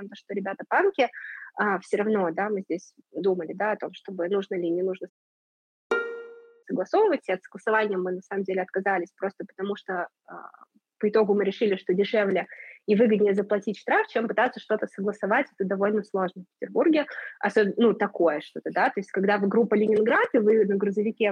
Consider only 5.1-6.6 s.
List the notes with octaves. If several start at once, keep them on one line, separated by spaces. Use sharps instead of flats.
A#4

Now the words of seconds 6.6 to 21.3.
согласовывать, и от согласования мы на самом деле отказались просто потому, что а, по итогу мы решили, что дешевле и выгоднее заплатить штраф, чем пытаться что-то согласовать. Это довольно сложно в Петербурге, особенно, ну, такое что-то, да, то есть когда вы группа Ленинград, и вы на грузовике